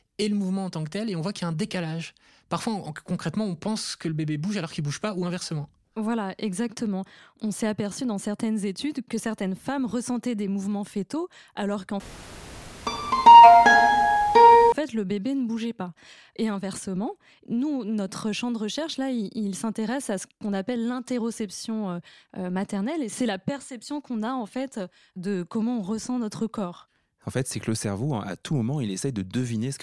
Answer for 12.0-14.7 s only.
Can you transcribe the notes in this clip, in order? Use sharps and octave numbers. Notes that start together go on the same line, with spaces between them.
D6
C6
A#5
F5
G#5
A#4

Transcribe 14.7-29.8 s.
fait le bébé ne bougeait pas. Et inversement, nous, notre champ de recherche, là, il, s'intéresse à ce qu'on appelle l'interoception euh, euh, maternelle et c'est la perception qu'on a en fait de comment on ressent notre corps. En fait, c'est que le cerveau, à tout moment, il essaye de deviner ce qui